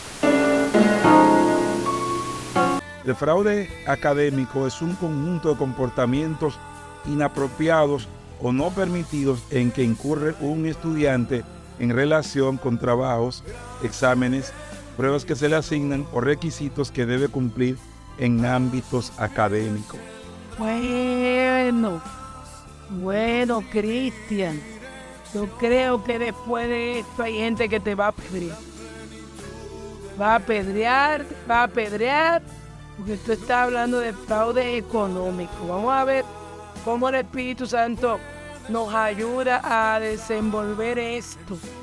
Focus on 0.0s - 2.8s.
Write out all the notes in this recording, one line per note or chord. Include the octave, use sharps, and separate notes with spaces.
C#3 G3 A3 D4
B1 G#3 A3 F4 F#4
F3 C#4 D#4
C#6
F3 C#4 F#5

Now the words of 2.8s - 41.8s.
El fraude académico es un conjunto de comportamientos inapropiados o no permitidos en que incurre un estudiante en relación con trabajos, exámenes, pruebas que se le asignan o requisitos que debe cumplir en ámbitos académicos. Bueno, bueno, Cristian. Yo creo que después de esto hay gente que te va a apedrear. Va a apedrear, va a apedrear, porque tú estás hablando de fraude económico. Vamos a ver cómo el Espíritu Santo nos ayuda a desenvolver esto.